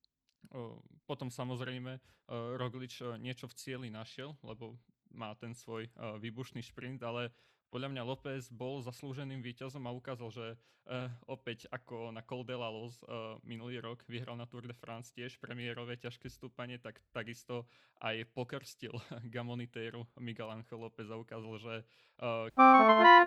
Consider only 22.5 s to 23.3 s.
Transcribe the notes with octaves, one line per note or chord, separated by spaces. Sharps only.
C4 D6
C#6
A3
C6
F4
B5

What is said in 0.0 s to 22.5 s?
Uh, potom samozrejme Roglič niečo v cieli našiel, lebo má ten svoj výbušný šprint, ale podľa mňa López bol zaslúženým víťazom a ukázal, že uh, opäť ako na Col de la Loz uh, minulý rok vyhral na Tour de France tiež premiérové ťažké stúpanie, tak takisto aj pokrstil Gamoniteiru Miguel Angel López a ukázal, že uh,